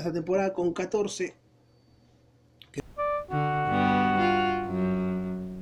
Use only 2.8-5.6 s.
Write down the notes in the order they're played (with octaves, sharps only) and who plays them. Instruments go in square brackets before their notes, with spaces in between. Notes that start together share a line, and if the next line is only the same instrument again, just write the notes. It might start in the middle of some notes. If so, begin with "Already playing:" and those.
[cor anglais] D5
[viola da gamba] D3 [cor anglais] F#4
[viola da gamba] G2 G3 B3
F4
F#2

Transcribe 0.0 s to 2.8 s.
esta temporada con 14, que